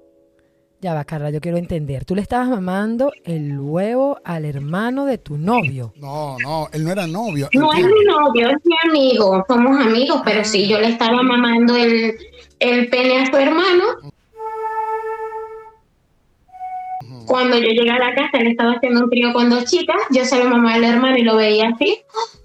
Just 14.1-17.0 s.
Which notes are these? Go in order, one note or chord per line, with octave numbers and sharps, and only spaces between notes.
A4
F#5